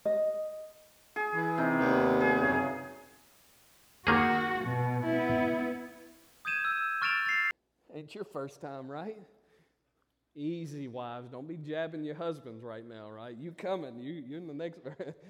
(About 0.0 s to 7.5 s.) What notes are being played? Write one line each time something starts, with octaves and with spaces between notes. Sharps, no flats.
D#5
G#4
E3
C3 D#4
D#2 G3 B3
G#4
F#2 C#3
D#3 A#3 F#4 G#4
B2
B3 E4
D#6 G6 G#6 D#7 E7
E6
C#6 F6 A6 D7 E7 F7
A6 C7